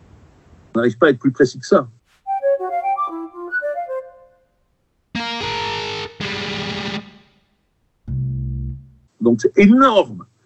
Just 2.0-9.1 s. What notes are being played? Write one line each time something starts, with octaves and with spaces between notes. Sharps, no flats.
G5
C#5
F#4
F5
G5
D6
E4
F4
F#6
D5
F5
C5
A#3 A#4
G#4 A#4
G3 G#3
C2 A3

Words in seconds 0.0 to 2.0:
On n'arrive pas à être plus précis que ça.